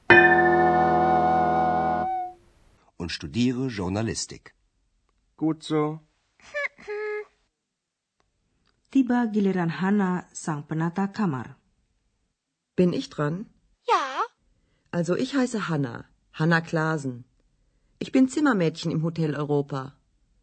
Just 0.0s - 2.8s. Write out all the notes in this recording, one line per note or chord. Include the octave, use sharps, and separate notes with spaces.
E2 E3 G#3 F4 F#5 A6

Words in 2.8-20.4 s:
und studiere Journalistik. Gut so. Tiba giliran Hana, sang penata kamar. Bin ich dran? Ja, Also ich heiße Hanna, Hanna Klasen. Ich bin Zimmermädchen im Hotel Europa.